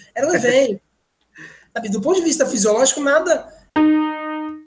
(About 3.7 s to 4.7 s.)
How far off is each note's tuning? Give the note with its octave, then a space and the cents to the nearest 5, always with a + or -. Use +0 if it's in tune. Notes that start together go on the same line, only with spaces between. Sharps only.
D#4 -20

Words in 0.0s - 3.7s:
Era um evento. Sabe, do ponto de vista fisiológico, nada.